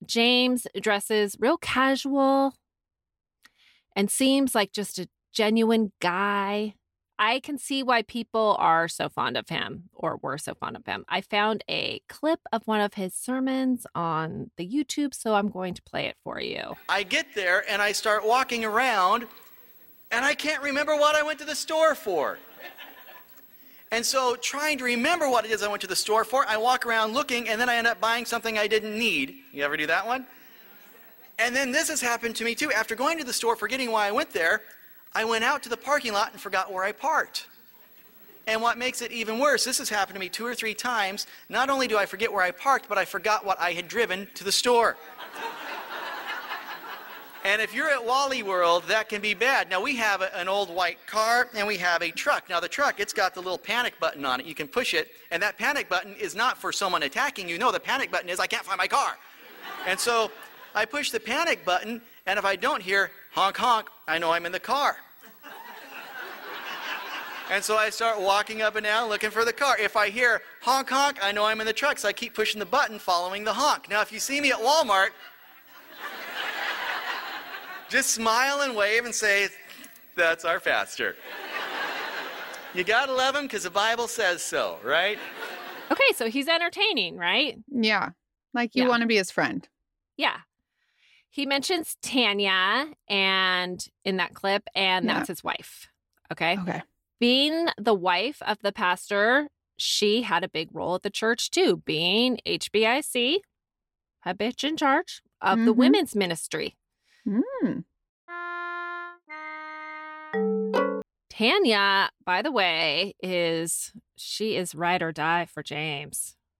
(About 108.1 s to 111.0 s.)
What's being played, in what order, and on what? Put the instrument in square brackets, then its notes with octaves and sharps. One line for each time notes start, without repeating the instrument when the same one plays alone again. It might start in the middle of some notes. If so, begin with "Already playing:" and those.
[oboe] F4
[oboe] D#4 [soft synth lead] C7
[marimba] G3 [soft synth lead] A4
[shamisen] C#4 B4 C5